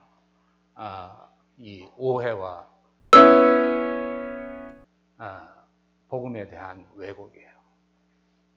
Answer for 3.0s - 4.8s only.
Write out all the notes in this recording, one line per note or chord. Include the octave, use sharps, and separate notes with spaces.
B3 C#4 E4 E6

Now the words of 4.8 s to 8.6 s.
어, 복음에 대한 왜곡이에요.